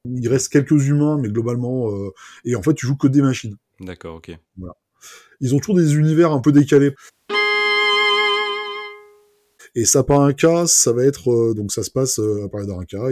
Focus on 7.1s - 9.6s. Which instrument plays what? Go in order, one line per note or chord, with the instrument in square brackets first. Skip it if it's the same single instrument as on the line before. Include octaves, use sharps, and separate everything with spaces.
[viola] G#4 C6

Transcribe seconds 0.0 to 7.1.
Il reste quelques humains, mais globalement, euh, et en fait, tu joues que des machines. D'accord, ok. Ils ont toujours des univers un peu décalés.